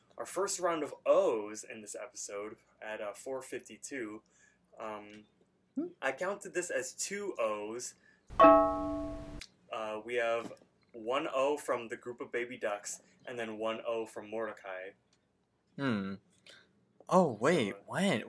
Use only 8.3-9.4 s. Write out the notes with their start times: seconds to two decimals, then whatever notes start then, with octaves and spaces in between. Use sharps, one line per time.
8.40 D4 A#4 E5 C#6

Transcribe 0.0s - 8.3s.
our first round of O's in this episode at uh, 452. Um, I counted this as two O's.